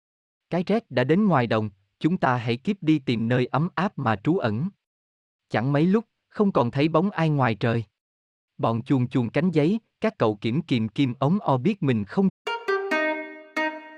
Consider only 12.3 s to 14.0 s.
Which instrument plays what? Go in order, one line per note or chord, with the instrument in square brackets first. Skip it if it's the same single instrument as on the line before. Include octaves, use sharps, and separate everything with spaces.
[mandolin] A#4
G4
D#4
D#4